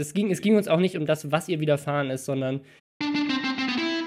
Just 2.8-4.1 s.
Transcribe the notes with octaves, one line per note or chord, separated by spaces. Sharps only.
D4
D4
C4
C4
C4
B3
E4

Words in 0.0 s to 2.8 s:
gesagt, es ging, es ging uns auch nicht um das, was ihr widerfahren ist, sondern